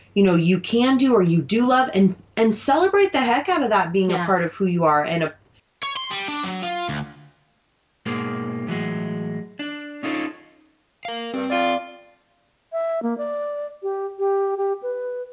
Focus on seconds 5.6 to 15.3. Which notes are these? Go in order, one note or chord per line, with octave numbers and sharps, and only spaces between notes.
C#5
C6
G3
D4
F#3
F4
D2
G#2 B2 G#3 A#3
A2 E3 F#3 G#3
D4
C#4 D#4 F4 A4 C#5
A#4 F5
G2 C4
F2 F4 D5
E5
A#3
D5
G4
G4
G4
B4